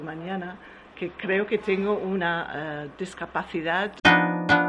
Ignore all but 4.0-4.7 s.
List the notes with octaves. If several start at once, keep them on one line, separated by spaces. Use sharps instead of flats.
F3 B3 D4 D#4
F3 B3 D4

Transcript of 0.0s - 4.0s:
mañana, que creo que tengo una eh, discapacidad,